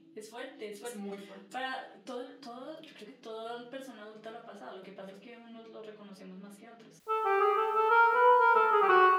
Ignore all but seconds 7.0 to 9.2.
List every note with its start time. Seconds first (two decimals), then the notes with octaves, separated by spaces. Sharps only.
7.08 A4
7.25 G4
7.40 G#4
7.57 A4
7.74 A4
7.90 A#4
8.14 B4
8.39 A#4
8.55 A4
8.72 G#4
8.82 G4
8.88 F#4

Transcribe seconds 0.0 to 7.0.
es fuerte, es es fuerte. muy fuerte. Para todo, todo, yo creo que toda persona adulta lo ha pasado, lo que pasa es que unos lo reconocemos más que otros.